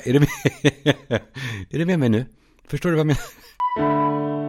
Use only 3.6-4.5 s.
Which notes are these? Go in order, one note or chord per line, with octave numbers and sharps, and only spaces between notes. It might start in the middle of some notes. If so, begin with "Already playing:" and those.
Already playing: B5
D3 A3